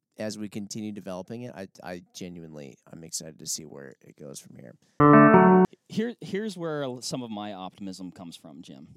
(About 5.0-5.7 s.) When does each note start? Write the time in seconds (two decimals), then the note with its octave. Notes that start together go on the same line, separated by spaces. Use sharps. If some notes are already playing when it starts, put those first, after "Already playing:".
Already playing: D3
5.13 A3
5.34 F#3